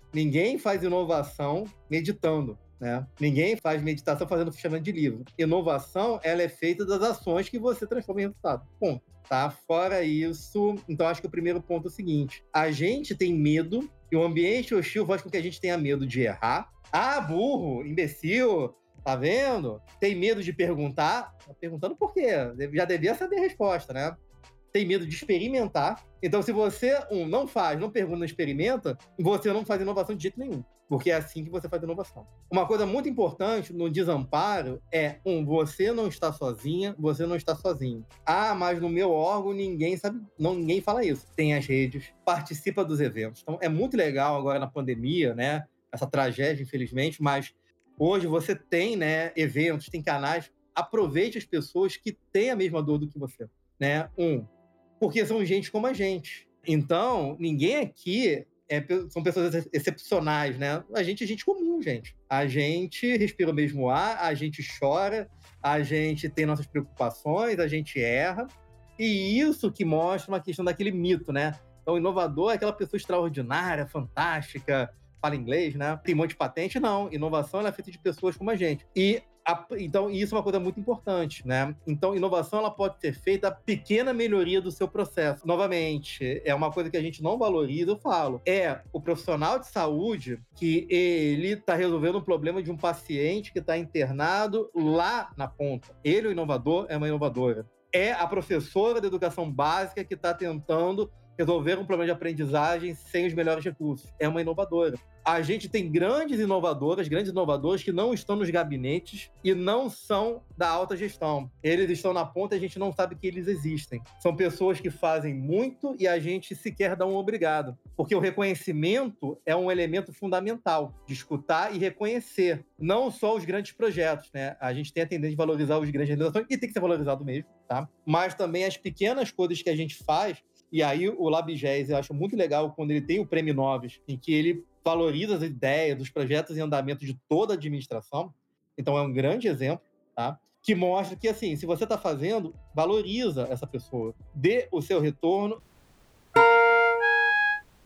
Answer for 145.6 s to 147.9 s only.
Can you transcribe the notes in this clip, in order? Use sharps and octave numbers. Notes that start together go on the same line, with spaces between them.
A#4 F5
G#5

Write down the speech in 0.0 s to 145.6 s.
Ninguém faz inovação meditando. Né? Ninguém faz meditação fazendo fechamento de livro. Inovação, ela é feita das ações que você transforma em resultado. Ponto. Tá? Fora isso, então acho que o primeiro ponto é o seguinte: a gente tem medo, e o ambiente hostil faz com que a gente tenha medo de errar. Ah, burro, imbecil, tá vendo? Tem medo de perguntar. Tá perguntando por quê? Já devia saber a resposta, né? Tem medo de experimentar. Então, se você, um, não faz, não pergunta, não experimenta, você não faz inovação de jeito nenhum. Porque é assim que você faz inovação. Uma coisa muito importante no desamparo é, um, você não está sozinha, você não está sozinho. Ah, mas no meu órgão ninguém sabe, não, ninguém fala isso. Tem as redes, participa dos eventos. Então, é muito legal agora na pandemia, né? Essa tragédia, infelizmente, mas hoje você tem, né, eventos, tem canais. Aproveite as pessoas que têm a mesma dor do que você. Né? Um, porque são gente como a gente. Então, ninguém aqui é, são pessoas excepcionais, né? A gente é gente comum, gente. A gente respira o mesmo ar, a gente chora, a gente tem nossas preocupações, a gente erra. E isso que mostra uma questão daquele mito, né? Então, o inovador é aquela pessoa extraordinária, fantástica, fala inglês, né? Tem um monte de patente, não. Inovação é feita de pessoas como a gente. E a, então, isso é uma coisa muito importante, né? Então, inovação ela pode ser feita a pequena melhoria do seu processo. Novamente, é uma coisa que a gente não valoriza, eu falo. É o profissional de saúde que ele está resolvendo um problema de um paciente que está internado lá na ponta. Ele, o inovador, é uma inovadora. É a professora de educação básica que está tentando resolver um problema de aprendizagem sem os melhores recursos. É uma inovadora. A gente tem grandes inovadoras, grandes inovadores que não estão nos gabinetes e não são da alta gestão. Eles estão na ponta e a gente não sabe que eles existem. São pessoas que fazem muito e a gente sequer dá um obrigado. Porque o reconhecimento é um elemento fundamental de escutar e reconhecer. Não só os grandes projetos, né? A gente tem a tendência de valorizar os grandes realizações e tem que ser valorizado mesmo, tá? Mas também as pequenas coisas que a gente faz e aí o Labigés eu acho muito legal quando ele tem o Prêmio Noves, em que ele valoriza as ideias dos projetos em andamento de toda a administração. Então é um grande exemplo, tá? Que mostra que, assim, se você está fazendo, valoriza essa pessoa, dê o seu retorno